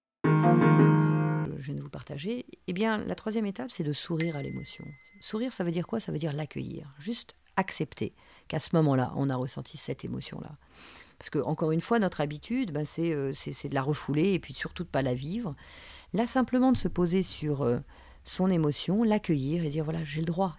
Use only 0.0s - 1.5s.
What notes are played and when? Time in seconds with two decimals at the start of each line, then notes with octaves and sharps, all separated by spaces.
0.24 D#3 G#3
0.43 F3 A#3
0.61 D#3 G#3
0.79 D#3 G#3